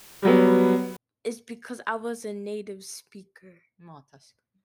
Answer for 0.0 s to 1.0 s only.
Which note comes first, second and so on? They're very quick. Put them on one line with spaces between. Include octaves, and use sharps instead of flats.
G3 F#3 B3